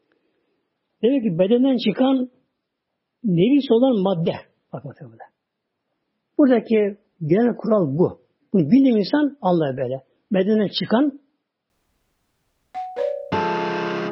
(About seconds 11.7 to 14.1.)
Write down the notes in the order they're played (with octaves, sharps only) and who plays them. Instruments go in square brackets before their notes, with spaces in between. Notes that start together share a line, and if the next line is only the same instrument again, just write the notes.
[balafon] F#5
B4 C#5 D5
[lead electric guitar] F3 G#3 [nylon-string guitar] A4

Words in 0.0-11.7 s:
Demek ki bedenden çıkan nefis olan madde. Bak bakalım burada. Buradaki genel kural bu. Bunu bilim insan anlar böyle. Bedenden çıkan